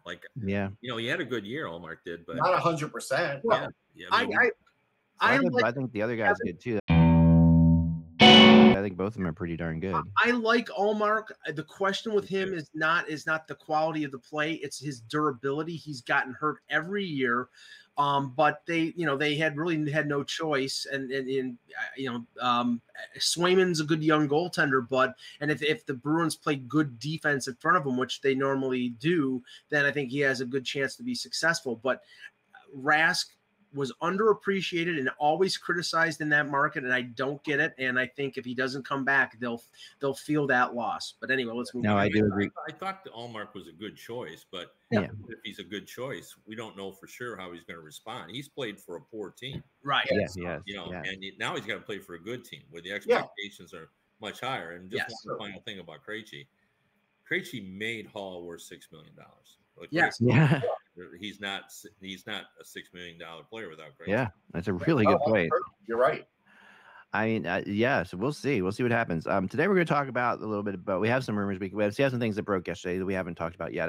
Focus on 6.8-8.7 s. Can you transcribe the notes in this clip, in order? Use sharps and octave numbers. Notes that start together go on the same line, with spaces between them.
E2
C2 A3 F#4 B4 C#5 F#5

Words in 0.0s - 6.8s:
Like, yeah, you know, he had a good year, Ullmark did, but Not hundred percent. yeah, yeah, I mean, I, I, I, think, like I think the other guys good too.